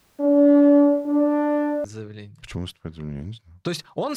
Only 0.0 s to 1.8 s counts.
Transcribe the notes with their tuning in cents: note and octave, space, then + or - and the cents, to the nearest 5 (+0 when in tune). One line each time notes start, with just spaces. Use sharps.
D4 -35
D4 +5